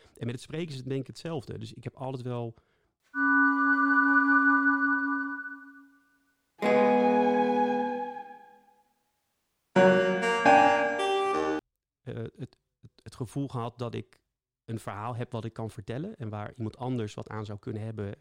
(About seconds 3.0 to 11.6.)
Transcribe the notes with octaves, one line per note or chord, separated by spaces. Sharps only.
C#4 B5 D6 F#6
G#3 B3 G#4 G#5
F#3 A#3
A#3
A#3 D4 G5 G#5
G4
D#2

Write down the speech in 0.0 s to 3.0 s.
En met het spreken is het denk ik hetzelfde. Dus ik heb altijd wel